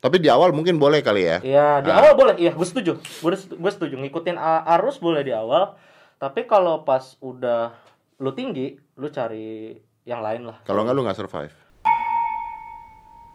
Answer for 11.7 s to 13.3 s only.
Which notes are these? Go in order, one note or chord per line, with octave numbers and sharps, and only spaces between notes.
A5 A#5 C#7